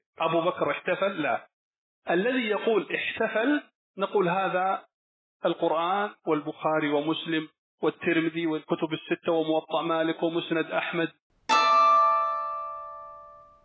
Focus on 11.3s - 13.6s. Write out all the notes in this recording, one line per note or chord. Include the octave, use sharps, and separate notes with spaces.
D5 E5 A5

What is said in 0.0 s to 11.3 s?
أبو بكر احتفل؟ لا. الذي يقول احتفل نقول هذا القرآن والبخاري ومسلم والترمذي والكتب الستة وموطأ مالك ومسند أحمد